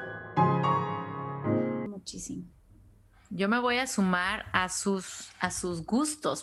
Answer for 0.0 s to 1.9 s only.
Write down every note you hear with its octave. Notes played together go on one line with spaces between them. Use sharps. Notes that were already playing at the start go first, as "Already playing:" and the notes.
Already playing: F#6 G#6
C#3 F3 G#3 G#5 C6
A#5 C#6
A#2 G#3 C4 D#4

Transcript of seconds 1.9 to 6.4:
muchísimo. Yo me voy a sumar a sus, a sus gustos,